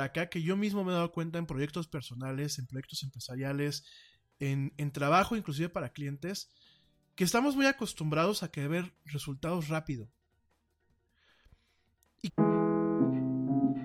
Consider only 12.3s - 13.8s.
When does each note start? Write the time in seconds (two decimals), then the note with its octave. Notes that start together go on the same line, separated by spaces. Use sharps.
12.38 E3 G#3
13.00 C3
13.47 C#3
13.63 C3